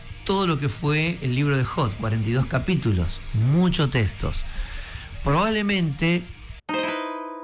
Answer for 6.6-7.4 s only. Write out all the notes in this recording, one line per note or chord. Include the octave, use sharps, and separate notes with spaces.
D#4 E4 B4 C5 D#5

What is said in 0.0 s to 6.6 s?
todo lo que fue el libro de Job, 42 capítulos, muchos textos. Probablemente